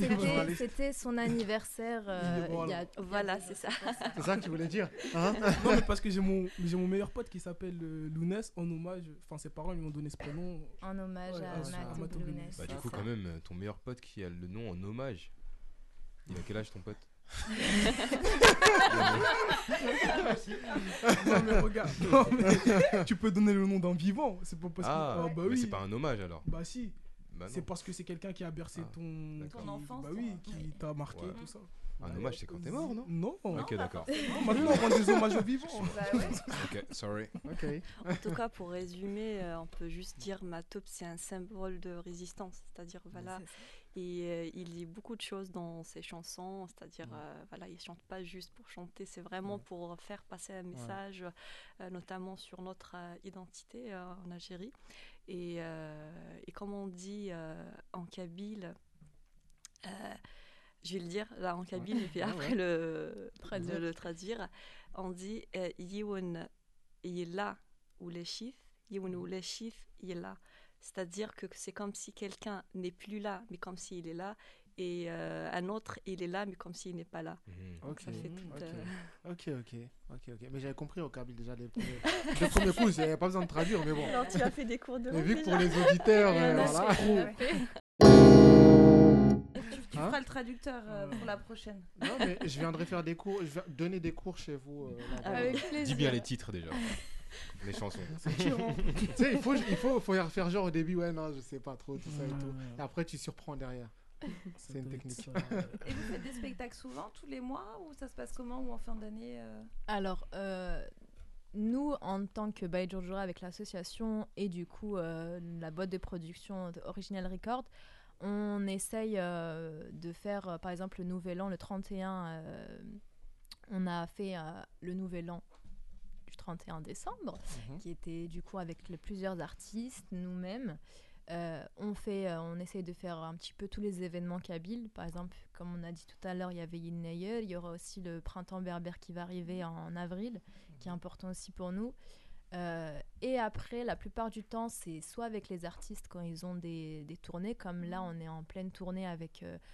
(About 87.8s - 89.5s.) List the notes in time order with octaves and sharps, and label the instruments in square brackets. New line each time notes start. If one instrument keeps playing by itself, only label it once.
[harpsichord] C#2 C3 [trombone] D#3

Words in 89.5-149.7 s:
tu Hein feras le traducteur euh, pour la prochaine. Non, mais je viendrai faire des cours, je vais donner des cours chez vous. euh, Dis bien les titres déjà. les chansons. tu sais, il faut, il faut, faut faire genre au début, ouais, non, je sais pas trop, tout ça et tout. Et après, tu surprends derrière. C'est une technique. Et vous faites des spectacles souvent, tous les mois, ou ça se passe comment, ou en fin d'année euh Alors, euh, nous, en tant que Baï Jourjoura avec l'association et du coup euh, la boîte de production de Original Record, on essaye euh, de faire, euh, par exemple, le Nouvel An, le 31, euh, on a fait euh, le Nouvel An du 31 décembre, Mhm. qui était du coup avec le- plusieurs artistes, nous-mêmes. Euh, on fait, euh, on essaye de faire un petit peu tous les événements kabyles. Par exemple, comme on a dit tout à l'heure, il y avait Yilneyer, il y aura aussi le printemps berbère qui va arriver en avril, qui est important aussi pour nous. Euh, et après, la plupart du temps, c'est soit avec les artistes quand ils ont des, des tournées, comme là, on est en pleine tournée avec euh,